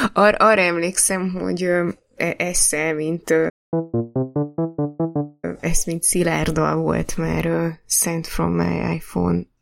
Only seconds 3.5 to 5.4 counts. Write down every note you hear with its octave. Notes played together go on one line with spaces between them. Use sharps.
E3
A#2
C3
D3
E3
D3
E3
D3